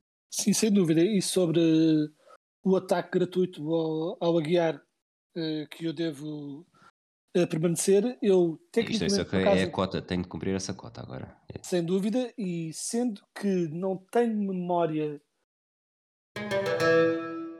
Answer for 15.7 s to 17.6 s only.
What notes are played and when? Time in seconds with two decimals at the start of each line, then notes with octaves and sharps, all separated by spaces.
16.36 G#3
16.51 G3
16.66 E3
16.80 E3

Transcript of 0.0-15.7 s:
Sim, sem dúvida. E sobre o ataque gratuito ao, ao Aguiar eh, que eu devo permanecer, eu tecnicamente... Isto é, é a cota, tenho de cumprir essa cota agora. É. Sem dúvida, e sendo que não tenho memória